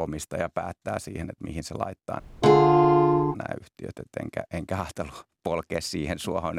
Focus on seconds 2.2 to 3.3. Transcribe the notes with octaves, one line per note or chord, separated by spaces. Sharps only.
D3 F4 G#4